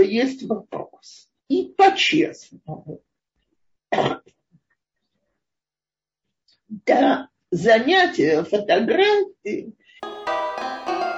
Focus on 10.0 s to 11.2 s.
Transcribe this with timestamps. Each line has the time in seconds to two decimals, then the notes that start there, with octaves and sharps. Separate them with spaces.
10.03 G#4
10.27 E4 G4 B4 D#5 E5
10.58 C4 G#5
10.87 F3 F#4 G5
11.01 F5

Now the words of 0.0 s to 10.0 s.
есть вопрос. И по-честному да, занятие фотографией,